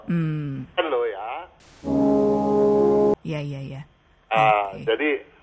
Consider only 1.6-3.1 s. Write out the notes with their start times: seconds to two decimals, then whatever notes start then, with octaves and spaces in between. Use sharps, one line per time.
1.84 D#2 C#3 G#3 C#4
2.29 G#4
2.76 F4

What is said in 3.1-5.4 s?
iya iya iya. Ah. Jadi